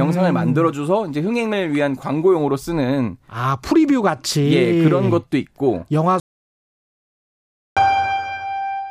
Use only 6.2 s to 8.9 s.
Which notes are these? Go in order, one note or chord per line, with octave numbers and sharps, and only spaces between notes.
G5